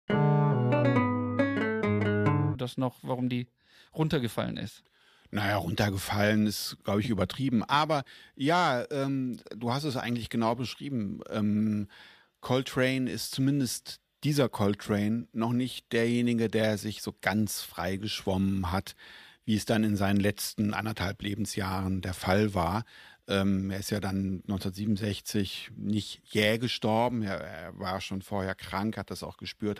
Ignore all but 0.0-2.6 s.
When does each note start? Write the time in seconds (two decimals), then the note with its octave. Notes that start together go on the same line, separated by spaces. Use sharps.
0.09 D3 G#3
0.53 B2
0.72 D4
0.85 C#4
0.96 G#2 B3
1.39 C#4
1.57 G#3
1.61 A3
1.83 G#2 G#3
2.01 A3
2.05 G#3
2.26 D3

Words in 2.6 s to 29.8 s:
das noch, warum die runtergefallen ist? Naja, runtergefallen ist, glaube ich, übertrieben. Aber ja, ähm, du hast es eigentlich genau beschrieben. Ähm, Coltrane ist zumindest dieser Coltrane noch nicht derjenige, der sich so ganz frei geschwommen hat, wie es dann in seinen letzten anderthalb Lebensjahren der Fall war. Ähm, er ist ja dann 1967 nicht jäh gestorben. Er, er, war schon vorher krank, hat das auch gespürt,